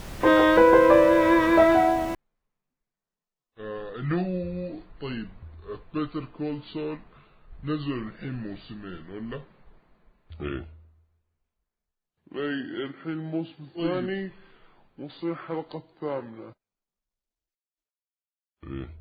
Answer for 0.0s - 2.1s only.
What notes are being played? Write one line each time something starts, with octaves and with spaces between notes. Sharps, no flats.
D#4 C5
C5
E4 B4
C5
D5
E5
F#5